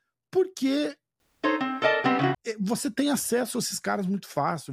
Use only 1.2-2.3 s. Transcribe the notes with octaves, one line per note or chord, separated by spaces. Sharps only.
D#4 A4 C5 C#5
C4
A4 A#4 D5 D#5 A5
G3 B3 C4
C#3 E3 F#4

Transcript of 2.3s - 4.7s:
você tem acesso a esses caras muito fácil.